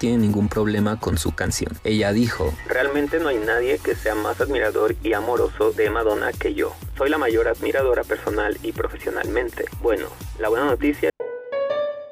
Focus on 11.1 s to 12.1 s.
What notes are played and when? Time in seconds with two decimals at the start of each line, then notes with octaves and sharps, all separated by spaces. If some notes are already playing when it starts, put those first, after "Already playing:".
11.20 B4
11.52 C#5
11.70 D5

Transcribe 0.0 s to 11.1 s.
tiene ningún problema con su canción. Ella dijo, Realmente no hay nadie que sea más admirador y amoroso de Madonna que yo. Soy la mayor admiradora personal y profesionalmente. Bueno, la buena noticia